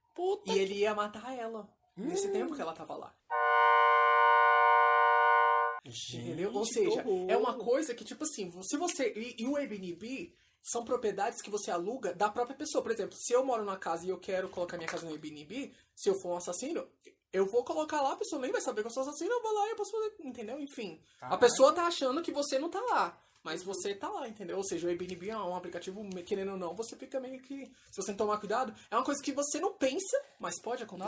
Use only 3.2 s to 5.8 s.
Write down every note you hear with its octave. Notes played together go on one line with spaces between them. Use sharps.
A#4 D5 F#5 G5 A#5 C6